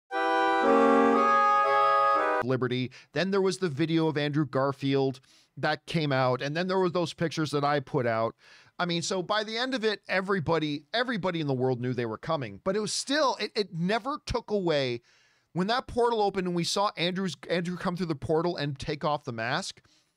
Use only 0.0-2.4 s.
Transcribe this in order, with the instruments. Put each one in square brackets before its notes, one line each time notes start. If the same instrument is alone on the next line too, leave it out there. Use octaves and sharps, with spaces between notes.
[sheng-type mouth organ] E4 G4 B4 G5
A#3 C#4 G4
G#4 C#5 G#5
G#4 C#5 E5
D#4 G4 B4